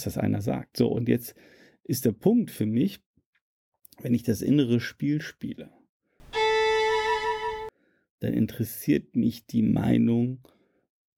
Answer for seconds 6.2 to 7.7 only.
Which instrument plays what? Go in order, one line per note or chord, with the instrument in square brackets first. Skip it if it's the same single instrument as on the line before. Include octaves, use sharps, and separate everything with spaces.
[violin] A4 B5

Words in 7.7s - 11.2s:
dann interessiert mich die Meinung